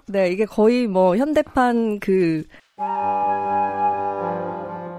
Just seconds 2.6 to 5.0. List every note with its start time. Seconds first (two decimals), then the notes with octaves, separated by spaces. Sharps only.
2.79 G3 G#5
2.87 A#5
2.95 G#5
3.02 G2
3.26 G3
3.49 G2
3.72 G3
3.96 G2
4.20 F3
4.43 F3
4.67 F3